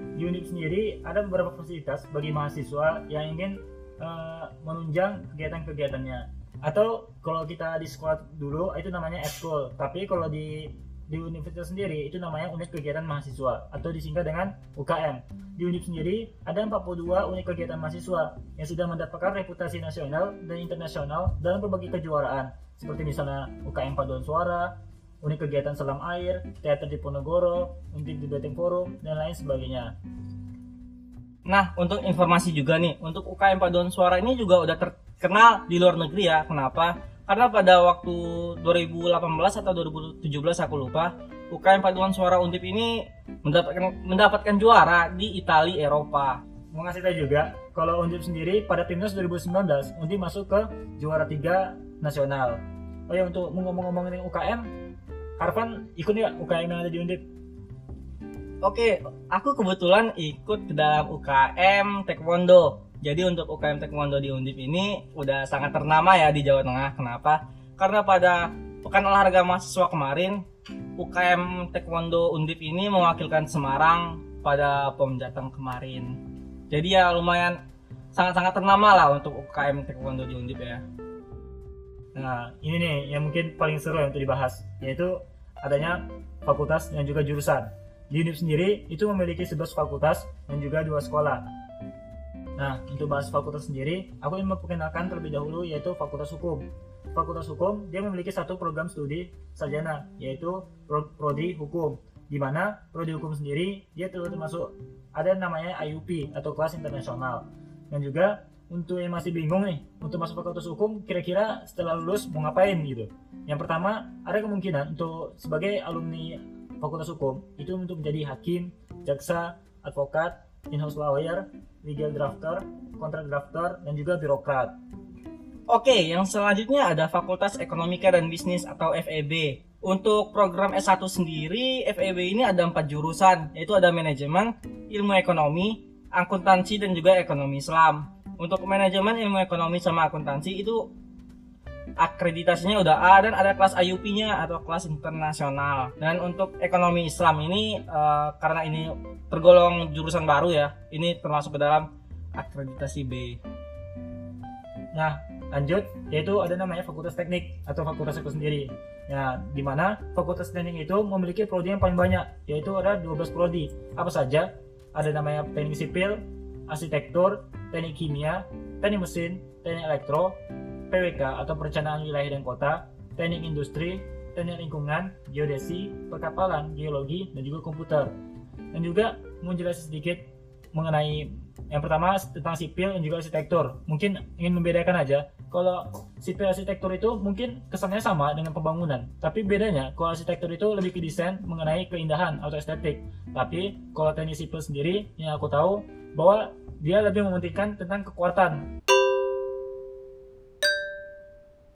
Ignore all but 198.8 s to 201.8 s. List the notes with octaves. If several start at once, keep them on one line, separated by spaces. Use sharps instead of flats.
G4 C5 B5
D5 G6